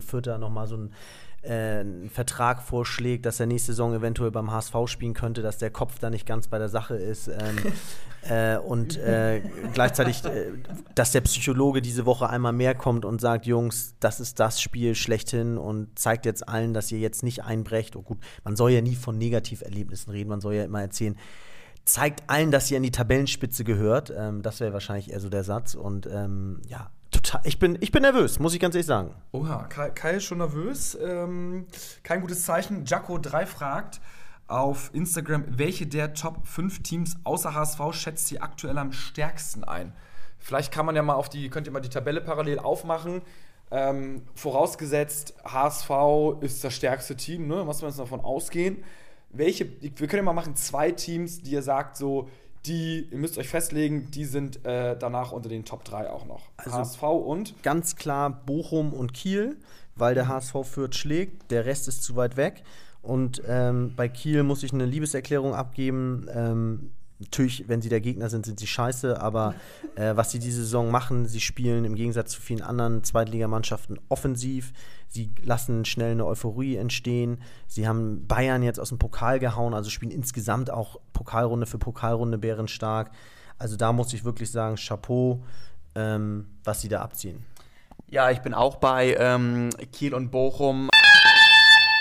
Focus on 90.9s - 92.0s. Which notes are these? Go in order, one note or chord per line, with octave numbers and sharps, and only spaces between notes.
A5
G#5
G6
A5
A5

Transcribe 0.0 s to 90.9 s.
Vierter nochmal so ein äh, einen Vertrag vorschlägt, dass er nächste Saison eventuell beim HSV spielen könnte, dass der Kopf da nicht ganz bei der Sache ist. Ähm, äh, und äh, gleichzeitig, äh, dass der Psychologe diese Woche einmal mehr kommt und sagt, Jungs, das ist das Spiel schlechthin und zeigt jetzt allen, dass ihr jetzt nicht einbrecht. Oh gut, man soll ja nie von Negativerlebnissen reden, man soll ja immer erzählen, zeigt allen, dass ihr an die Tabellenspitze gehört. Ähm, das wäre wahrscheinlich eher so der Satz. Und ähm, ja, total. Ich bin, ich bin nervös, muss ich ganz ehrlich sagen. Oha, Kai, Kai ist schon nervös. Ähm, kein gutes Zeichen. Jaco 3 fragt auf Instagram, welche der Top 5 Teams außer HSV schätzt sie aktuell am stärksten ein? Vielleicht kann man ja mal auf die, könnt ihr mal die Tabelle parallel aufmachen. Ähm, vorausgesetzt, HSV ist das stärkste Team, ne? was wir jetzt davon ausgehen. Welche, wir können ja mal machen, zwei Teams, die ihr sagt, so, die, ihr müsst euch festlegen, die sind äh, danach unter den Top 3 auch noch. Also HSV und? Ganz klar Bochum und Kiel, weil der HSV Fürth schlägt, der Rest ist zu weit weg. Und ähm, bei Kiel muss ich eine Liebeserklärung abgeben. Ähm, Natürlich, wenn sie der Gegner sind, sind sie scheiße, aber äh, was sie diese Saison machen, sie spielen im Gegensatz zu vielen anderen Zweitligamannschaften offensiv, sie lassen schnell eine Euphorie entstehen, sie haben Bayern jetzt aus dem Pokal gehauen, also spielen insgesamt auch Pokalrunde für Pokalrunde bärenstark. Also da muss ich wirklich sagen, Chapeau, ähm, was sie da abziehen. Ja, ich bin auch bei ähm, Kiel und Bochum.